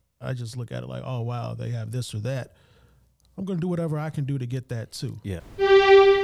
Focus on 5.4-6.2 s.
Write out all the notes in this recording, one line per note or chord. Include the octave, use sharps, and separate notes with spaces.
G4